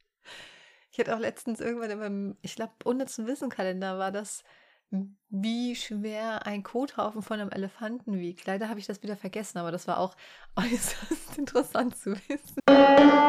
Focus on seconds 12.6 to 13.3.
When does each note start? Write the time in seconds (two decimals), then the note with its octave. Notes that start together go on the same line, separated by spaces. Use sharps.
12.68 C#4
12.97 D4